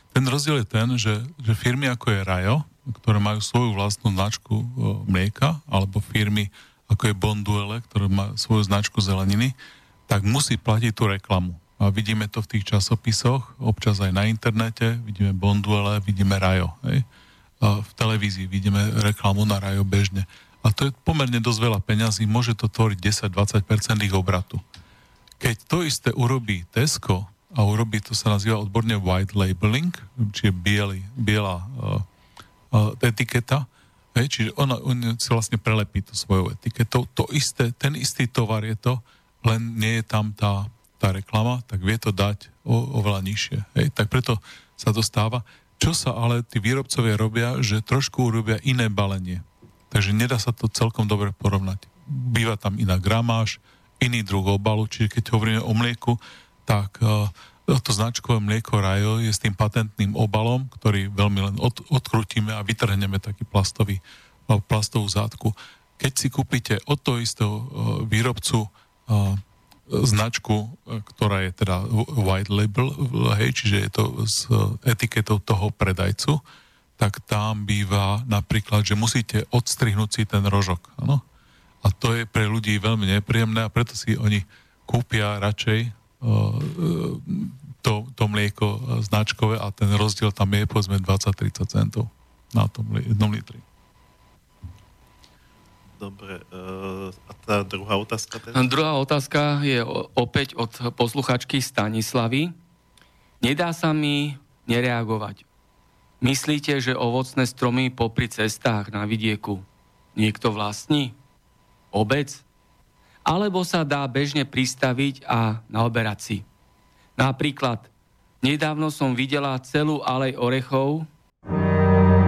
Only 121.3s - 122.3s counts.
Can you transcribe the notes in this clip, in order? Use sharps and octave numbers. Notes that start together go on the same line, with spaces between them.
F#2 D#3 G3